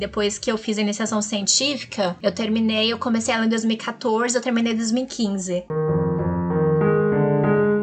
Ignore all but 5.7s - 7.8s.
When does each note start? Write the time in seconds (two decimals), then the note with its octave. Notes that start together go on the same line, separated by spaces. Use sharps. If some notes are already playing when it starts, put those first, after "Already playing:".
Already playing: D#3
5.88 F2
6.19 F2
6.50 D#3
6.81 G#3
7.12 D3
7.43 G#3